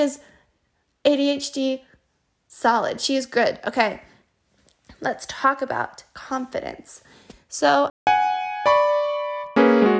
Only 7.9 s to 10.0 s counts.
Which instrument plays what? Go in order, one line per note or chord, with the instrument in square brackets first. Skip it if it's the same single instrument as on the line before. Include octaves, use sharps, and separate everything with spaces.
[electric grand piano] F#5 G#5
D5 B5 C#6
A#3 C#4 G#4 B4
G#3 F#4